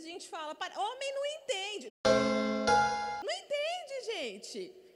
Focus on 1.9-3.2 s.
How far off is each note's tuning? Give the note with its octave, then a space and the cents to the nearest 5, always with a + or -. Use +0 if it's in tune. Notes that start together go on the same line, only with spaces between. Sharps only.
A3 -35 C#4 -35 C5 +0
B4 +0 F5 +0 G#5 +0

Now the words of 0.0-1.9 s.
a gente fala, homem não entende.